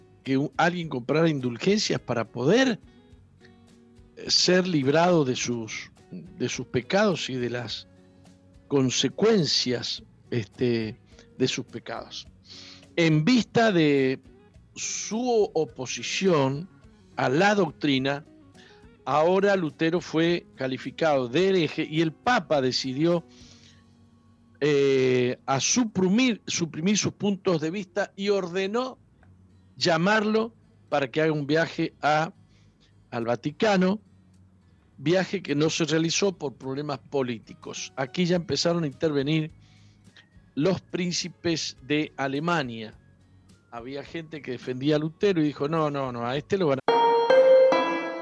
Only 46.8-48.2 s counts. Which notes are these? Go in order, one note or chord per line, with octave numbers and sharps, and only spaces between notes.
A#4
C5
E4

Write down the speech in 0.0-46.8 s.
que alguien comprara indulgencias para poder eh, ser librado de sus de sus pecados y de las consecuencias este, de sus pecados. En vista de su oposición a la doctrina, ahora Lutero fue calificado de hereje y el Papa decidió eh, a suprimir, suprimir sus puntos de vista y ordenó llamarlo para que haga un viaje a, al Vaticano, viaje que no se realizó por problemas políticos. Aquí ya empezaron a intervenir los príncipes de Alemania. Había gente que defendía a Lutero y dijo, no, no, no, a este lo van